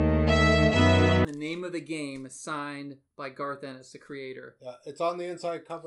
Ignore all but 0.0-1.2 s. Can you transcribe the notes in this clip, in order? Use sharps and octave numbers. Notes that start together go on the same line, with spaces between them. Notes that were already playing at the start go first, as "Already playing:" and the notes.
Already playing: D#2 D#3 A3
E5
F#2 D#3 F#3 B3 E5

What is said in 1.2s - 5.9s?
The name of the game, signed by Garth Ennis, the creator. Yeah, it's on the inside cover.